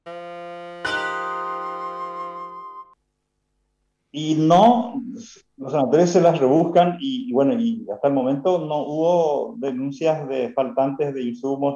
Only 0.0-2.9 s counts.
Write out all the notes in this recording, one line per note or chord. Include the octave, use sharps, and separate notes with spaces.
F3
D#4 G4 A#4 C6 F#6